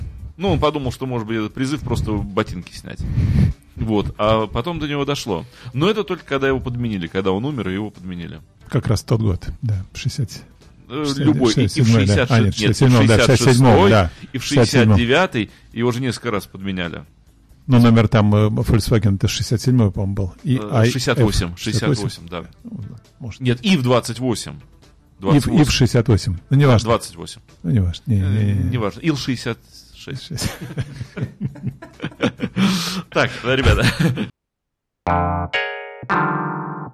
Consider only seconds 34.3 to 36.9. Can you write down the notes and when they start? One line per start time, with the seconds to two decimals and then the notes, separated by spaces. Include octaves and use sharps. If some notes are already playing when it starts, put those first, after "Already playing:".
35.07 F2 D3
35.53 G#4 A#4 C#5 D#5 F#5
36.10 D3 D#3 F3 G3